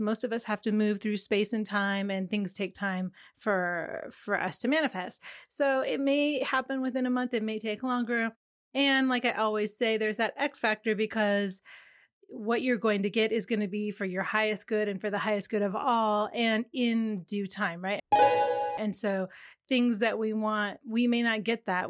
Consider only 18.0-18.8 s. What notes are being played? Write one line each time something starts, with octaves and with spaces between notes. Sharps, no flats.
B4 C#5 D#5 G#5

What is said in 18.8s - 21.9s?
And so things that we want, we may not get that.